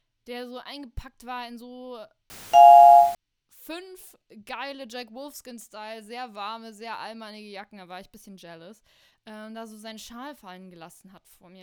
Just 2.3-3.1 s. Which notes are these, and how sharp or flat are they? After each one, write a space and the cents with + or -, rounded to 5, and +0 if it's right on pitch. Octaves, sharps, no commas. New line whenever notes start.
F5 +0 G#5 +0